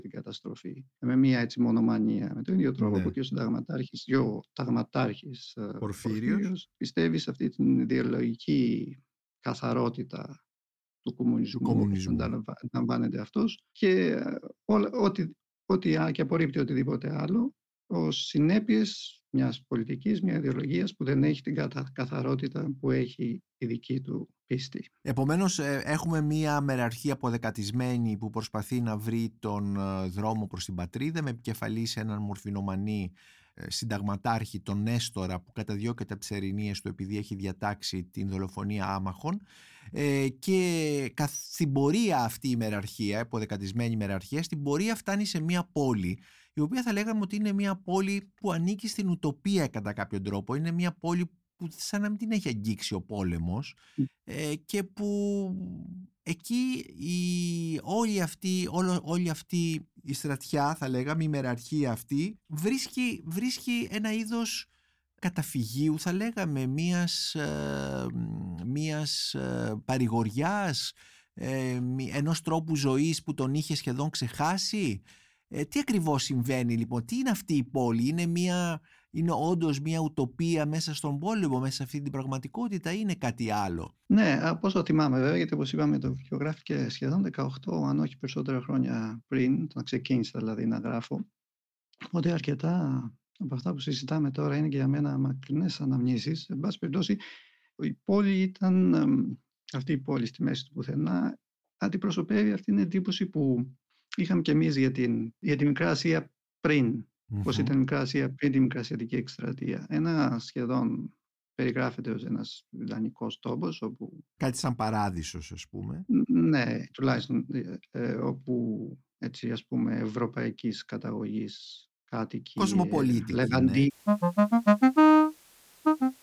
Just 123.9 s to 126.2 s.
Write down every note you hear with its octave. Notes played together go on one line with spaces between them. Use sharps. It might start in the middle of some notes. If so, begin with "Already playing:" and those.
G#3
F3
G#3
A#3
G#3
C4
D#4
D#4
C4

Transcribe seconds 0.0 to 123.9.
την καταστροφή. Με μια έτσι μονομανία, με τον ίδιο τρόπο ναι. που και ο συνταγματάρχης, ο ταγματάρχης ε, Πορφύριος, πιστεύει σε αυτή την ιδεολογική καθαρότητα του κομμουνισμού, του κομμουνισμού. αντιλαμβάνεται αυτός και ε, ό,τι ότι και απορρίπτει οτιδήποτε άλλο ως συνέπειες μιας πολιτικής, μιας ιδεολογίας που δεν έχει την καθαρότητα που έχει η δική του πίστη. Επομένως, ε, έχουμε μια μεραρχία αποδεκατισμένη που προσπαθεί να βρει τον ε, δρόμο προς την πατρίδα με επικεφαλής σε έναν μορφινομανή ε, συνταγματάρχη τον Νέστορα που καταδιώκεται από τις ερηνίες του επειδή έχει διατάξει την δολοφονία άμαχων ε, και στην πορεία αυτή η μεραρχία, υποδεκατισμένη μεραρχία, στην πορεία φτάνει σε μια πόλη η οποία θα λέγαμε ότι είναι μια πόλη που ανήκει στην ουτοπία κατά κάποιο τρόπο. Είναι μια πόλη που σαν να μην την έχει αγγίξει ο πόλεμος ε, και που εκεί η, όλη, αυτή, όλο, όλη αυτή η στρατιά θα λέγαμε η μεραρχία αυτή βρίσκει, βρίσκει ένα είδος καταφυγίου θα λέγαμε μίας, ε, μίας ε, παρηγοριάς ε, ενός τρόπου ζωής που τον είχε σχεδόν ξεχάσει. Ε, τι ακριβώς συμβαίνει λοιπόν, τι είναι αυτή η πόλη, είναι, μια, είναι όντως μια ουτοπία μέσα στον πόλεμο, μέσα σε αυτή την πραγματικότητα ή είναι κάτι άλλο; Ναι, πώς το θυμάμαι βέβαια, γιατί όπως είπαμε το βιογράφηκε σχεδόν 18, αν όχι περισσότερα χρόνια πριν, να ξεκίνησα δηλαδή να γράφω. Οπότε αρκετά από αυτά που συζητάμε τώρα είναι και για μένα μακρινές αναμνήσεις. Εν πάση περιπτώσει, η πόλη ήταν, αυτή η πόλη στη μέση του πουθενά, αντιπροσωπεύει αυτή την εντύπωση που είχαμε και εμείς για την, για τη Μικρά Ασία πριν, mm-hmm. πώς ήταν η Μικρά Ασία πριν τη Μικρασιατική εκστρατεία. Ένα σχεδόν περιγράφεται ως ένας ιδανικός τόπος όπου... Κάτι σαν παράδεισος ας πούμε. Ναι, τουλάχιστον ε, ε, όπου έτσι ας πούμε ευρωπαϊκής καταγωγής κάτοικοι, Κοσμοπολίτικοι, Λεβαντίνοι